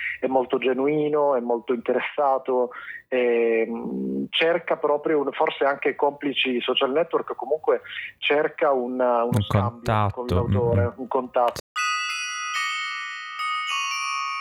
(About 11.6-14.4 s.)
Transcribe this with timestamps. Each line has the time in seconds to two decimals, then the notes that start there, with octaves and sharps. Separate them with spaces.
11.76 D#6 F#6 B6 D#7 E7
12.09 E6 C7 D#7
12.54 D6 A#6 C#7 G7
13.39 D#6 C#7
13.67 C#6 D6 D#7 F7 F#7
13.91 D7